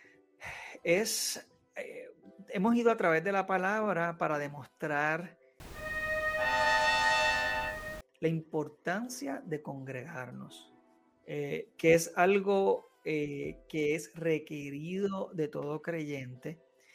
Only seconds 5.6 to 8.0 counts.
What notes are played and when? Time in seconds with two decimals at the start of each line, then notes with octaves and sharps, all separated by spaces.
5.78 D#5
6.39 C4 F#5 A5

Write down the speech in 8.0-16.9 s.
la importancia de congregarnos, que es algo eh, que es requerido de todo creyente.